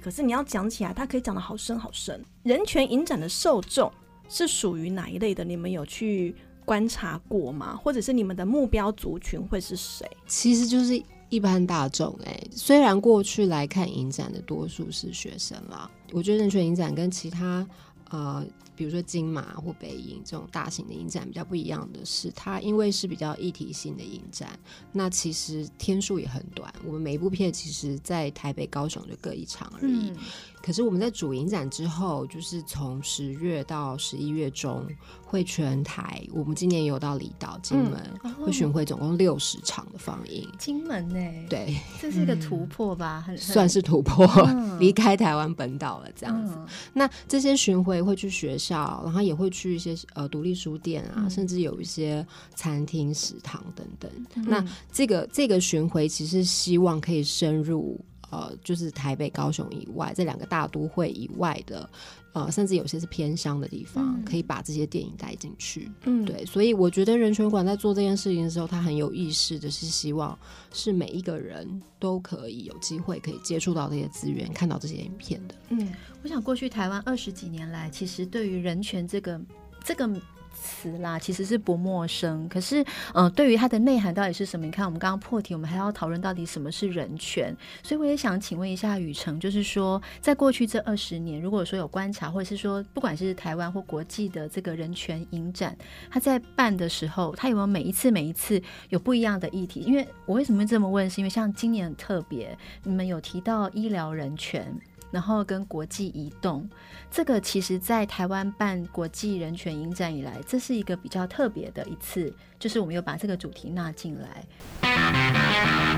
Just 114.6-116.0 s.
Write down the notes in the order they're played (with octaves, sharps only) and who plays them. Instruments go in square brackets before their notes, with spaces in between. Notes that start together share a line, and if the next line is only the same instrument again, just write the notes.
[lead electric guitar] B3
E2
C3
D2
G#3
D#2
D#2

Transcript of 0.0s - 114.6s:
可是你要讲起来，它可以讲的好深好深。人权影展的受众是属于哪一类的？你们有去？观察过吗？或者是你们的目标族群会是谁？其实就是一般大众哎、虽然过去来看影展的多数是学生啦，我觉得人权影展跟其他呃，比如说金马或北影这种大型的影展比较不一样的是，它因为是比较一体性的影展，那其实天数也很短。我们每一部片其实，在台北、高雄就各一场而已。嗯可是我们在主影展之后，就是从十月到十一月中会全台，我们今年有到离岛、金门、嗯、会巡回，总共六十场的放映。金门呢、欸？对，这是一个突破吧？很、嗯、算是突破，嗯、 离开台湾本岛了这样子。嗯、那这些巡回会去学校，然后也会去一些呃独立书店啊，嗯、甚至有一些餐厅、食堂等等。嗯、那这个这个巡回其实希望可以深入。呃，就是台北、高雄以外这两个大都会以外的，呃，甚至有些是偏乡的地方，嗯、可以把这些电影带进去。嗯，对，所以我觉得人权馆在做这件事情的时候，他很有意识的是希望是每一个人都可以有机会可以接触到这些资源，看到这些影片的。嗯，我想过去台湾二十几年来，其实对于人权这个这个。词啦，其实是不陌生。可是，嗯、对于它的内涵到底是什么？你看，我们刚刚破题，我们还要讨论到底什么是人权。所以，我也想请问一下雨成，就是说，在过去这二十年，如果说有观察，或者是说，不管是台湾或国际的这个人权影展，它在办的时候，它有没有每一次每一次有不一样的议题？因为我为什么会这么问？是因为像今年特别，你们有提到医疗人权。然后跟国际移动，这个其实，在台湾办国际人权影展以来，这是一个比较特别的一次，就是我们有把这个主题纳进来。